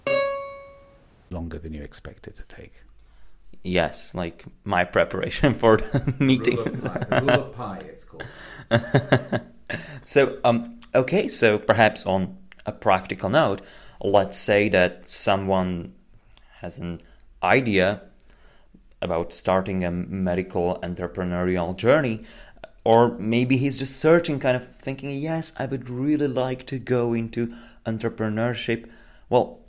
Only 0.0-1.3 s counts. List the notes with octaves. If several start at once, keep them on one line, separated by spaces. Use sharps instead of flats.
C#5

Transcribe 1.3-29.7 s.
longer than you expect it to take. Yes, like my preparation for the meeting. Rule of pi, rule of pi it's called. so, um, okay, so perhaps on a practical note, let's say that someone has an idea about starting a medical entrepreneurial journey or maybe he's just searching kind of thinking yes i would really like to go into entrepreneurship. Well